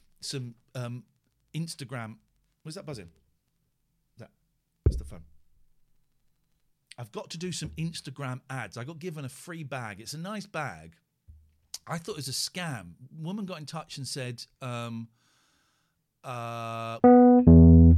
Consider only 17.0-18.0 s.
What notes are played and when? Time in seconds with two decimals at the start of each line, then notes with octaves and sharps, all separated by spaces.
17.04 B3
17.47 E2